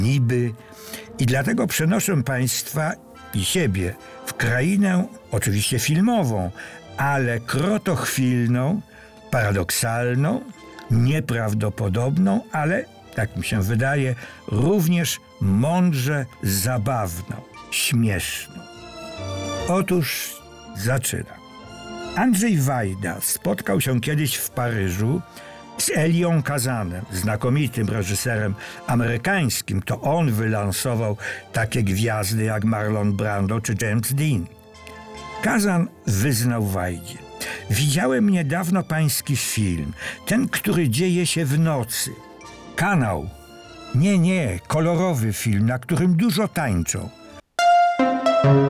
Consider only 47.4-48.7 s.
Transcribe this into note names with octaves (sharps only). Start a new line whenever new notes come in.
F5
C4
E5
C#3